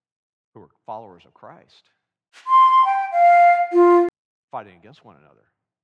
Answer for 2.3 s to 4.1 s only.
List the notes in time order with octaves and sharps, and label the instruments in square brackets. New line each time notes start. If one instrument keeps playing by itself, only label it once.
[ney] C6
G5
F5
F4